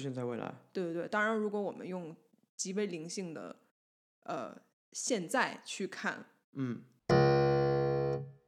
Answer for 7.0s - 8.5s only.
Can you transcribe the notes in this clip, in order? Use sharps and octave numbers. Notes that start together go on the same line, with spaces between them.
C#2